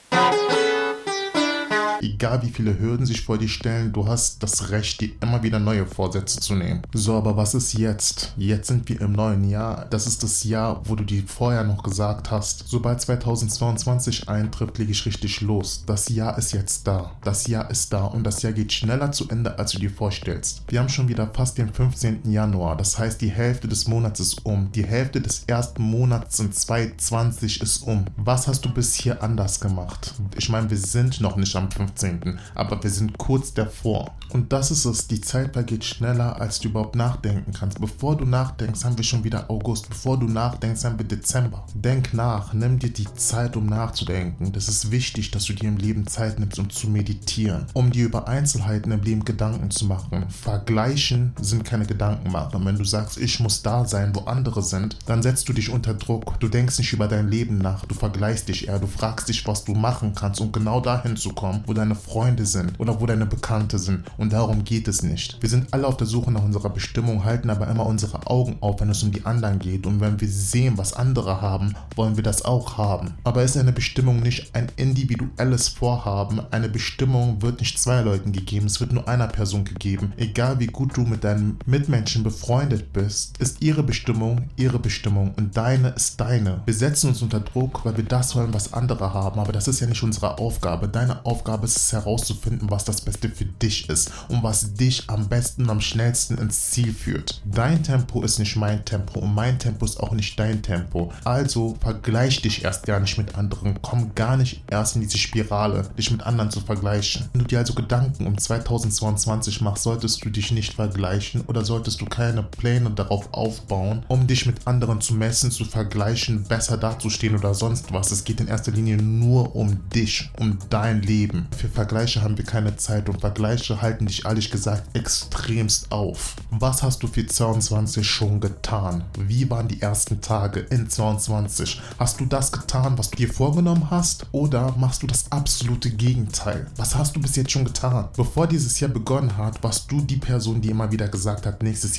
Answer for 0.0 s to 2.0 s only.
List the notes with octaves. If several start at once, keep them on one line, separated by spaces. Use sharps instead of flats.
C#3 F3 B3
G#4
B3 C#4 A4
G4
D4 E4
G#3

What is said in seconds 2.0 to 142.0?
Egal wie viele Hürden sich vor dir stellen, du hast das Recht, dir immer wieder neue Vorsätze zu nehmen. So, aber was ist jetzt? Jetzt sind wir im neuen Jahr. Das ist das Jahr, wo du dir vorher noch gesagt hast, sobald 2022 eintrifft, lege ich richtig los. Das Jahr ist jetzt da. Das Jahr ist da und das Jahr geht schneller zu Ende, als du dir vorstellst. Wir haben schon wieder fast den 15. Januar. Das heißt, die Hälfte des Monats ist um. Die Hälfte des ersten Monats in 2020 ist um. Was hast du bis hier anders gemacht? Ich meine, wir sind noch nicht am 15., aber wir sind kurz davor. Und das ist es, die Zeit vergeht schneller, als du überhaupt nachdenken kannst. Bevor du nachdenkst, haben wir schon wieder August. Bevor du nachdenkst, haben wir Dezember. Denk nach, nimm dir die Zeit, um nachzudenken. Das ist wichtig, dass du dir im Leben Zeit nimmst, um zu meditieren, um dir über Einzelheiten im Leben Gedanken zu machen. Vergleichen sind keine Gedanken machen. Wenn du sagst, ich muss da sein, wo andere sind, dann setzt du dich unter Druck. Du denkst nicht über dein Leben nach, du vergleichst dich eher, du fragst dich, was du machen kannst, um genau dahin zu kommen, wo deine Freunde sind oder wo deine Bekannte sind. Und darum geht es nicht. Wir sind alle auf der Suche nach unserer Bestimmung, halten aber immer unsere Augen auf, wenn es um die anderen geht. Und wenn wir sehen, was andere haben, wollen wir das auch haben. Aber ist eine Bestimmung nicht ein individuelles Vorhaben? Eine Bestimmung wird nicht zwei Leuten gegeben, es wird nur einer Person gegeben. Egal wie gut du mit deinen Mitmenschen befreundet bist, ist ihre Bestimmung ihre Bestimmung und deine ist deine. Wir setzen uns unter Druck, weil wir das wollen, was andere haben, aber das ist ja nicht unsere Aufgabe. Deine Aufgabe ist es herauszufinden, was das Beste für dich ist und was dich am besten, am schnellsten ins Ziel führt. Dein Tempo ist nicht mein Tempo und mein Tempo ist auch nicht dein Tempo. Also vergleich dich erst gar nicht mit anderen. Komm gar nicht erst in diese Spirale, dich mit anderen zu vergleichen. Wenn du dir also Gedanken um 2022 machst, solltest du dich nicht vergleichen oder solltest du keine Pläne darauf aufbauen, um dich mit anderen zu messen, zu vergleichen, besser dazustehen oder sonst was. Es geht in erster Linie nur um dich, um dein Leben. Für Vergleiche haben wir keine Zeit und Vergleiche halten dich ehrlich gesagt extremst auf. Was hast du für 22 schon getan? Wie waren die ersten Tage in 22? Hast du das getan, was du dir vorgenommen hast? Oder machst du das absolute Gegenteil? Was hast du bis jetzt schon getan? Bevor dieses Jahr begonnen hat, warst du die Person, die immer wieder gesagt hat, nächstes